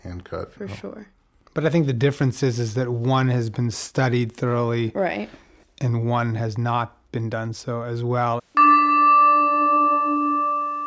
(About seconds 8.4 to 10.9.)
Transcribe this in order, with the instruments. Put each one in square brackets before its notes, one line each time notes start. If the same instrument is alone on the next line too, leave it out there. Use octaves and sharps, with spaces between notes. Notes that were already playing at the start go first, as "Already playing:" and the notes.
[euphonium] D4 [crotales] D6 A6